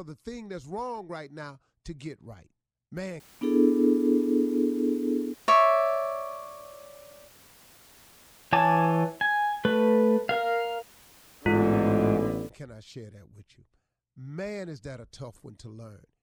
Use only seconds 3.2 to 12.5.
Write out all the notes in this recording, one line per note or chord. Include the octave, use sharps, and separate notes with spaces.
B3 D4 E4 G#4 A4
C#5 D5 E5
E3 C#5 G#5 A5 D6
G#5
A3 B4
A#4 F5
A1 G#2 D3 B3 F4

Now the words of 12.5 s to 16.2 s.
can I share that with you? Man, is that a tough one to learn.